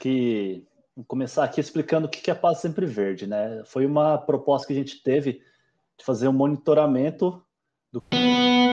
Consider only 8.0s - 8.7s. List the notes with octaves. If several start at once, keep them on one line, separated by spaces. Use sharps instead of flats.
B3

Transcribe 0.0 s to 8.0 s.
que vou começar aqui explicando o que é Paz Sempre Verde, né? Foi uma proposta que a gente teve de fazer um monitoramento do